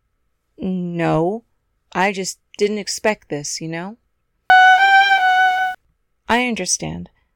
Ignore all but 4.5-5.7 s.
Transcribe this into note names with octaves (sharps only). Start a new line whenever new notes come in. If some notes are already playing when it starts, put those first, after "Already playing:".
Already playing: F#5
G5
F#5